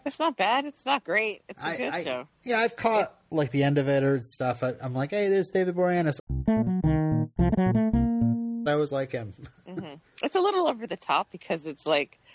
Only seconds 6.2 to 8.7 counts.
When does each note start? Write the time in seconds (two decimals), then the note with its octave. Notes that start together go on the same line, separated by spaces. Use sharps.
6.29 C2
6.48 A3
6.56 A#2
6.67 F#3
6.84 C2 D#3
7.11 A#2
7.39 C2 F3
7.52 A3
7.57 F#3
7.66 A#2
7.75 A3
7.93 C2 A#3
8.21 A#2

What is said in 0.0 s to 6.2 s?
it's not bad. It's not great. It's a I, good I- show. yeah, I've caught like the end of it or stuff. I, I'm like, hey, there's David Boreanaz.